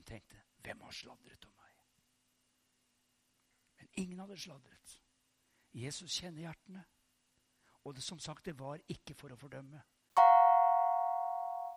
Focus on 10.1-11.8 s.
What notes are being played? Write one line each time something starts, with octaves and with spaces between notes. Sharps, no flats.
F5 F#5 A#5 C#6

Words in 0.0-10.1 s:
tenkte 'Hvem har sladret om meg?' Men ingen hadde sladret. Jesus kjenner hjertene. Og det, som sagt, det var ikke for å fordømme.